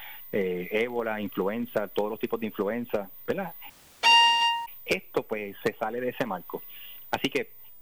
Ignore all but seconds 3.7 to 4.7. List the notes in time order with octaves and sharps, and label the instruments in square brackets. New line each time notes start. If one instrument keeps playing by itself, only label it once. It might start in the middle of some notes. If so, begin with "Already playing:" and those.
[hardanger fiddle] A#5